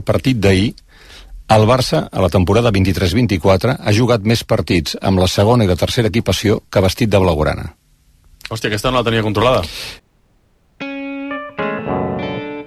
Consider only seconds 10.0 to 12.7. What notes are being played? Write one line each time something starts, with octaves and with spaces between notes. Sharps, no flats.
C#4
D5
E2 G#3 A3 C#4 G#4
C#2 F#2 B2
D4 A4